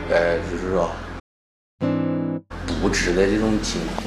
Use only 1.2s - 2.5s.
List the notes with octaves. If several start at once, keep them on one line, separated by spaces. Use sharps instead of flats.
G#2 E3 B3 C4 D4